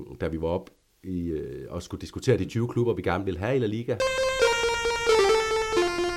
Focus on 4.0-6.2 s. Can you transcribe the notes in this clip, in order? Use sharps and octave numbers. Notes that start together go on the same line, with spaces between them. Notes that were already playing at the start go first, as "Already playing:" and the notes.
Already playing: C5
A#4
A4
G4
A4
F4